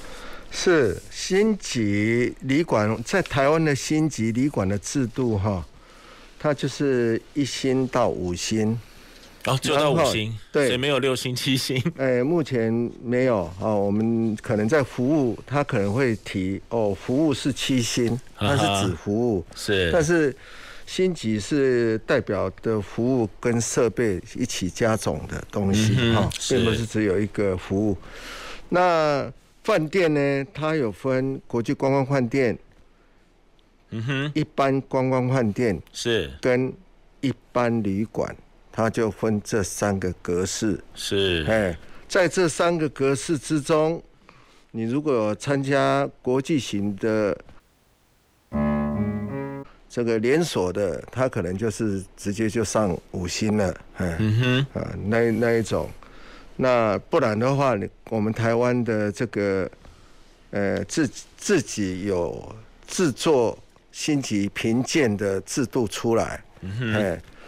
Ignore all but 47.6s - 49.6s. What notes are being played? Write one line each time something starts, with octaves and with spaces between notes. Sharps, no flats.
D2
G#2
C#3